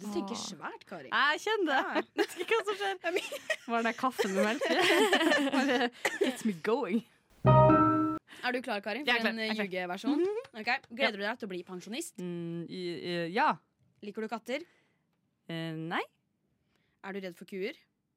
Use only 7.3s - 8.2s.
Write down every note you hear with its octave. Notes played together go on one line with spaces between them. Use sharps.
C2 A#2 G4 D#5 A#5 D#6
D#4 E6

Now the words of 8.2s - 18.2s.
Er du klar, Kari, for en klar. ljugeversjon? Okay. Gleder du deg til å bli pensjonist? Mm, i, i, ja. Liker du katter? Uh, nei. Er du redd for kuer?